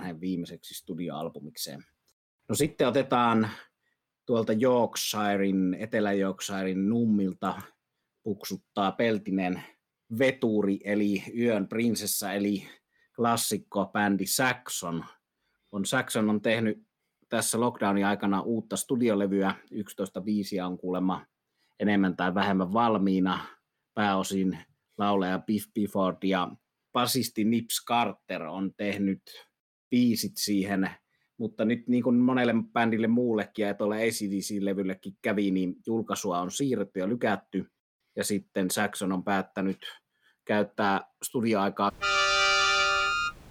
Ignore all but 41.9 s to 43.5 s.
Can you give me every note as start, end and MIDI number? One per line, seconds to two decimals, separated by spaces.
42.03 43.08 67
42.03 43.08 74
42.03 43.27 87
42.03 43.27 89